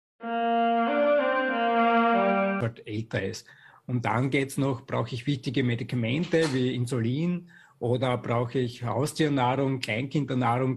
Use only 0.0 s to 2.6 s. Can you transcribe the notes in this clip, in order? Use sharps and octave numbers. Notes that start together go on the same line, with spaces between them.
A#3
D4
C4
A#3
G3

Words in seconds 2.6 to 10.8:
halt älter ist. Und dann geht's noch, brauche ich wichtige Medikamente wie Insulin oder brauche ich Haustiernahrung, Kleinkindernahrung,